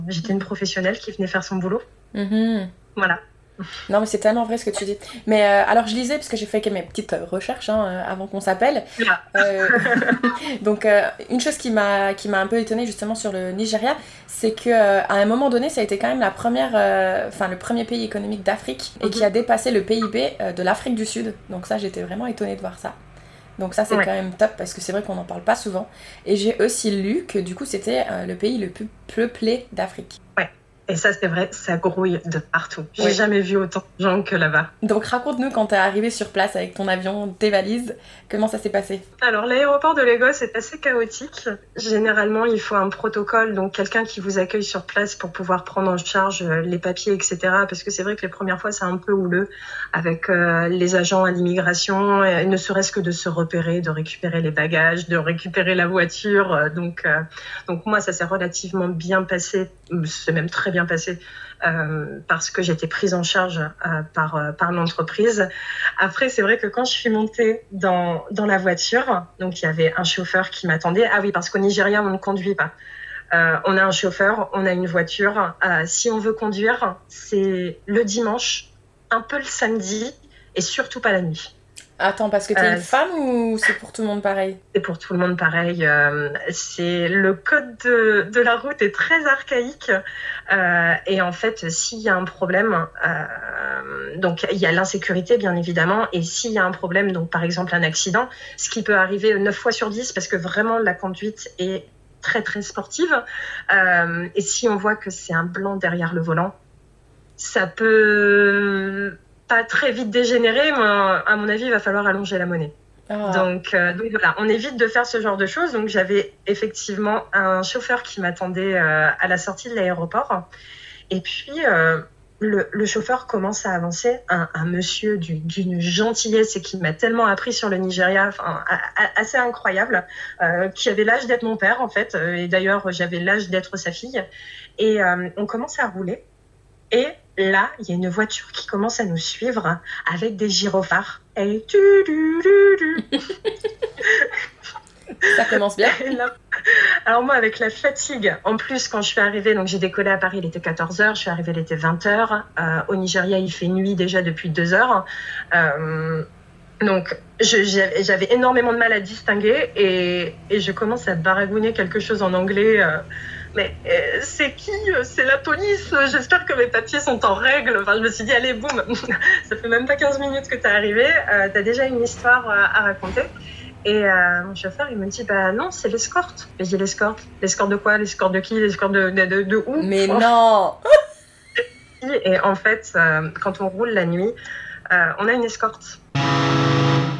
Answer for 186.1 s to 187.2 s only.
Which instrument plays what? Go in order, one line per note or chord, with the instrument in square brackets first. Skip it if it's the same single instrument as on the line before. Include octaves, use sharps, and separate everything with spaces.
[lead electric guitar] C#3 E3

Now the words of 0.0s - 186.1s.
j'étais une professionnelle qui venait faire son boulot. Mm-hmm. Voilà. Non, mais c'est tellement vrai ce que tu dis. Mais euh, alors, je lisais, parce que j'ai fait mes petites euh, recherches hein, euh, avant qu'on s'appelle. donc, une chose qui m'a un peu étonnée justement sur le Nigeria, c'est qu'à un moment donné, ça a été quand même la première, enfin, le premier pays économique d'Afrique et qui a dépassé le PIB de l'Afrique du Sud. Donc, ça, j'étais vraiment étonnée de voir ça. Donc ça c'est quand même top parce que c'est vrai qu'on n'en parle pas souvent. Et j'ai aussi lu que du coup c'était le pays le plus peuplé d'Afrique. Ouais. Et ça, c'est vrai, ça grouille de partout. J'ai jamais vu autant de gens que là-bas. Donc, raconte-nous quand t'es arrivé sur place avec ton avion, tes valises, comment ça s'est passé? Alors, l'aéroport de Lagos est assez chaotique. Généralement, il faut un protocole, donc quelqu'un qui vous accueille sur place pour pouvoir prendre en charge euh, les papiers, etc. Parce que c'est vrai que les premières fois, c'est un peu houleux avec euh, les agents à l'immigration, ne serait-ce que de se repérer, de récupérer les bagages, de récupérer la voiture. Euh, donc, donc moi, ça s'est relativement bien passé. C'est même très bien passé euh, parce que j'étais prise en charge euh, par, euh, par l'entreprise. Après, c'est vrai que quand je suis montée dans, dans la voiture, donc il y avait un chauffeur qui m'attendait. Ah oui, parce qu'au Nigeria, on ne conduit pas. on a un chauffeur, on a une voiture. si on veut conduire, c'est le dimanche, un peu le samedi et surtout pas la nuit. Attends, parce que tu es une femme ou c'est pour tout le monde pareil C'est pour tout le monde pareil. c'est le code de, de, la route est très archaïque. Euh, et en fait, s'il y a un problème, euh, donc il y a l'insécurité bien évidemment, et s'il y a un problème, donc par exemple un accident, ce qui peut arriver 9 fois sur 10 parce que vraiment la conduite est très très sportive, euh, et si on voit que c'est un blanc derrière le volant, ça peut pas très vite dégénérer, mais à mon avis, il va falloir allonger la monnaie. Ah. Donc, euh, donc, voilà, on évite de faire ce genre de choses. Donc j'avais effectivement un chauffeur qui m'attendait euh, à la sortie de l'aéroport. Et puis euh, le, le, chauffeur commence à avancer, un, un monsieur d'une gentillesse et qui m'a tellement appris sur le Nigeria, enfin, assez incroyable, qui avait l'âge d'être mon père en fait. et d'ailleurs j'avais l'âge d'être sa fille. Et on commence à rouler. Et là, il y a une voiture qui commence à nous suivre avec des gyrophares. Et tu, Ça commence bien. alors moi, avec la fatigue, en plus, quand je suis arrivée, donc j'ai décollé à Paris, il était 14h, je suis arrivée, il était 20h. Euh, au Nigeria, il fait nuit déjà depuis 2 heures. Euh, donc, j'avais énormément de mal à distinguer et, et, je commence à baragouiner quelque chose en anglais. Euh, mais euh, c'est qui euh, C'est la police? J'espère que mes papiers sont en règle. Enfin, je me suis dit, allez, boum Ça fait même pas 15 minutes que tu es arrivé. Euh, tu as déjà une histoire à raconter. Et mon chauffeur, il me dit, bah non, c'est l'escorte. Mais j'ai l'escorte? L'escorte de quoi? L'escorte de qui? L'escorte de, de, de, où? Mais non Et en fait, quand on roule la nuit, on a une escorte.